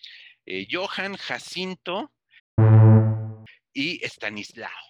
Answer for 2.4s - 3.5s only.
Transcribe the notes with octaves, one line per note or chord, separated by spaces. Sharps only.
A2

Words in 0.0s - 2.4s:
Eh, Johan, Jacinto